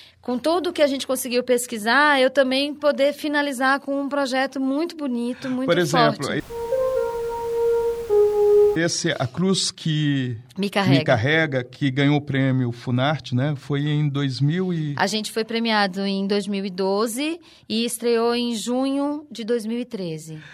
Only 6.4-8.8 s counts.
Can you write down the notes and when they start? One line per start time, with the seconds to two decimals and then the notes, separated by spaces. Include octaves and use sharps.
6.49 A#4
6.71 C5
6.95 A#4
7.18 A#4
8.09 G#4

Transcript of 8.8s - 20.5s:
esse a cruz que me carrega. me carrega, que ganhou o prêmio Funarte, né? Foi em 2000 e A gente foi premiado em 2012 e estreou em junho de 2013.